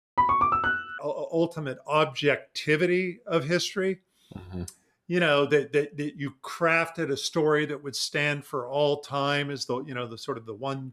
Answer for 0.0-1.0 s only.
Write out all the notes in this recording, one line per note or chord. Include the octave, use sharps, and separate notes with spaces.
B5
C#6
D6
E6
F#6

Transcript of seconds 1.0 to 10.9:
ultimate objectivity of history mm-hmm. you know that, that that you crafted a story that would stand for all time as the you know the sort of the one